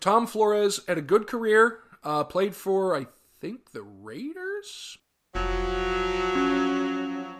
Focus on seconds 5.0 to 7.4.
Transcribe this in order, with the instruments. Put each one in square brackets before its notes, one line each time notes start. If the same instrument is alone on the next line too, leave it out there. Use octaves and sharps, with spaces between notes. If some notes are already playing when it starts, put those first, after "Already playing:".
[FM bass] F1 [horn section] F3 F#3
[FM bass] C#4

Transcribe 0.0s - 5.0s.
Tom Flores had a good career. Uh, played for, I think, the Raiders,